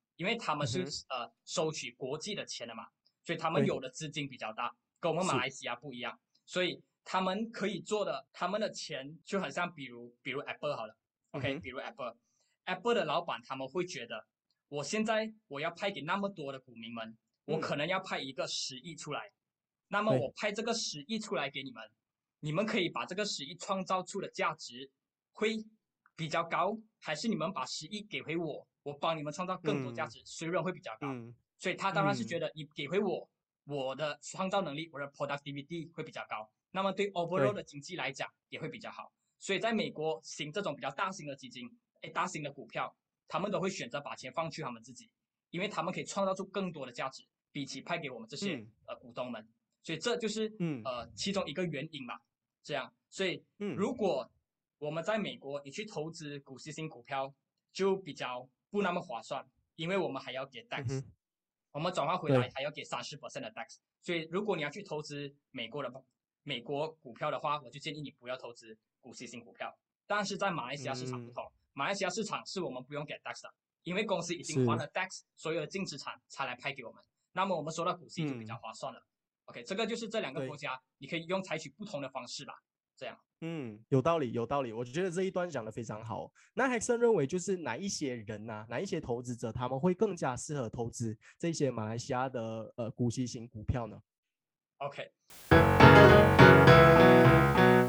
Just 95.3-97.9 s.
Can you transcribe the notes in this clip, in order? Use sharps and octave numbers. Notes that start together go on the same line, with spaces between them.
F#1 E3 E4
F#2 C#3 E3 A3 A4
G#3 G#4
F#4
F#1 G#3 G#4
F#2 C#3 E3 F#3 F#4
C#2 E3 E4
B2 F#3
C#2
B2 F#3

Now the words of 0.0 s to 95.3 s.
因为他们是、嗯呃收取国际的钱的嘛，所以他们有的资金比较大，跟我们马来西亚不一样，所以他们可以做的，他们的钱就很像比如比如 Apple 好了，OK，、嗯比如 Apple，Apple 的老板他们会觉得，我现在我要派给那么多的股民们，我嗯可能要派一个十亿出来。那么我派这个十亿出来给你们，你们可以把这个十亿创造出的价值会比较高，还是你们把十亿给回我，我帮你们创造更多价值，谁认会比较高？嗯所以他当然是嗯觉得你给回我，我的创造能力，我的 productivity 会比较高，那么对 overall 的经济来讲也会比较好。所以在美国行这种比较大型的基金，哎，大型的股票，他们都会选择把钱放去他们自己，因为他们可以创造出更多的价值，比起派给我们这些、嗯呃股东们。所以这就是嗯呃其中一个原因嘛。这样，所以嗯如果我们在美国你去投资股息型股票，就比较不那么划算，因为我们还要给 tax，、嗯 我们转换回来还要给三十 percent 的 tax。所以如果你要去投资美国的美国股票的话，我就建议你不要投资股息型股票。但是在马来西亚市场不嗯同，马来西亚市场是我们不用给 tax 的，因为公司已经还了 DAX 所有的净资产才来派给我们。那么我们收到股息就比较嗯划算了。OK，这个就是这两个国家，你可以用采取不同的方式吧。这样，嗯，有道理，有道理。我觉得这一段讲的非常好。那 Hexon 认为，就是哪一些人呐、哪一些投资者，他们会更加适合投资这些马来西亚的呃股息型股票呢？OK，